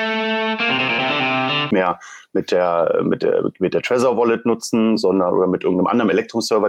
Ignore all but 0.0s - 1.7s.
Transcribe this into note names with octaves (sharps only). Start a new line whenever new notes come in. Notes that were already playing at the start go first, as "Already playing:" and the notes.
Already playing: A3
A#3
C3
C3
A#2
C3
D3
C3
D3